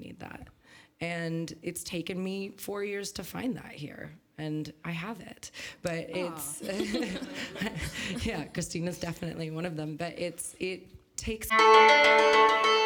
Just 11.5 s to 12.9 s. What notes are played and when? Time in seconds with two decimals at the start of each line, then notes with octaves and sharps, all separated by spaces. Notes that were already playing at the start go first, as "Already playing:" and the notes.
Already playing: A3 A5
11.59 A4
11.74 D4
11.88 D4
12.04 A3
12.18 A4
12.33 A3
12.49 A3
12.64 A4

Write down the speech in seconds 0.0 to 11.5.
need that. And it's taken me four years to find that here. And I have it. But it's, yeah, Christina's definitely one of them. But it's, it takes